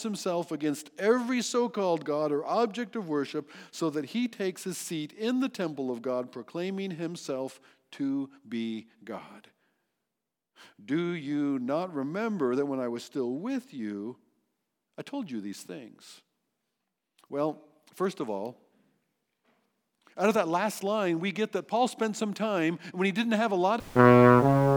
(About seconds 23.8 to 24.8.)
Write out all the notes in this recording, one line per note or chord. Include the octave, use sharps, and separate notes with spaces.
B2
C#3